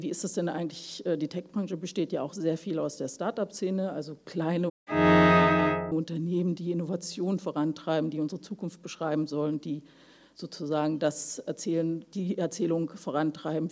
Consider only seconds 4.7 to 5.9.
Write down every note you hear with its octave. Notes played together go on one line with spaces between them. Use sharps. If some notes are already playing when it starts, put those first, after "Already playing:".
F2 D#3 D#4 G#4 E5